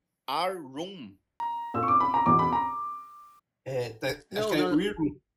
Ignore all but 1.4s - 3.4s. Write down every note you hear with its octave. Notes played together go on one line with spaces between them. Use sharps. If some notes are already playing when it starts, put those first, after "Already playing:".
Already playing: A#5
A#2 E6
C#6
D6
B5
A#5
E2 B2 D6
B5
A#5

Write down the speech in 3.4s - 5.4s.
É, tá, acho Não, que é não. Reroom.